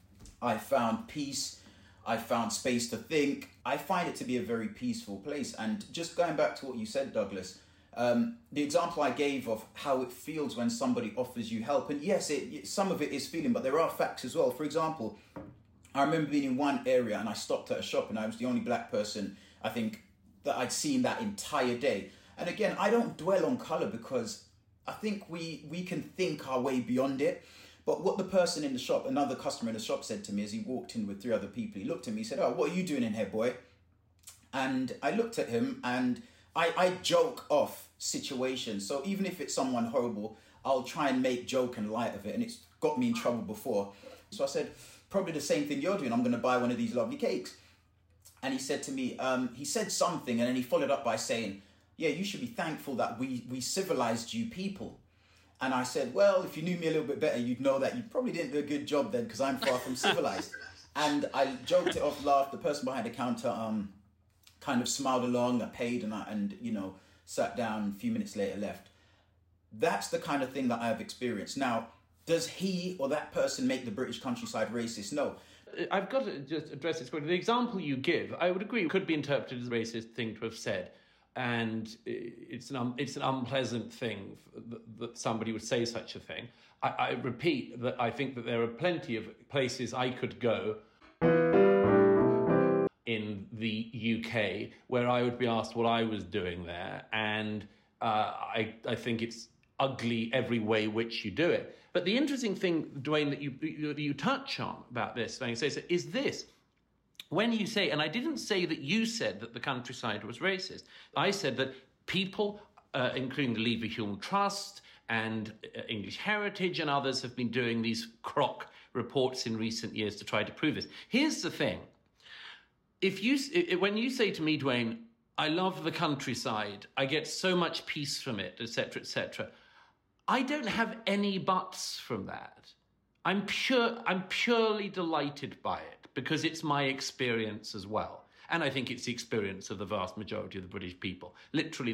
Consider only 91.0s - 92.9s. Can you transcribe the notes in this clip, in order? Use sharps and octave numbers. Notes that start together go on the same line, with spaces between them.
E3 B3 F4
G3 B3 F4
A2 G3 D4 G4
B2 A3 E4 G4
E3 G3 C4 G4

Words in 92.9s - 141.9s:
in the UK where I would be asked what I was doing there, and uh, I I think it's ugly every way which you do it. But the interesting thing, Dwayne, that you you, you touch on about this, is this when you say, and I didn't say that you said that the countryside was racist. I said that people uh, including the Leverhulme Trust and uh, English Heritage and others, have been doing these croc reports in recent years to try to prove this. Here's the thing: if you when you say to me, Dwayne, I love the countryside, I get so much peace from it, etc., etc. I don't have any buts from that. I'm pure I'm purely delighted by it because it's my experience as well. And I think it's the experience of the vast majority of the British people, literally